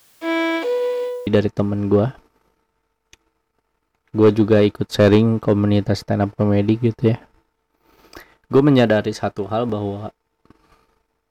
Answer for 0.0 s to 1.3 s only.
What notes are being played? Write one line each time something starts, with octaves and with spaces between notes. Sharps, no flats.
E4
B4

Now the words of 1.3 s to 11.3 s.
dari temen gue gue juga ikut sharing komunitas stand up comedy gitu ya. Gue menyadari satu hal bahwa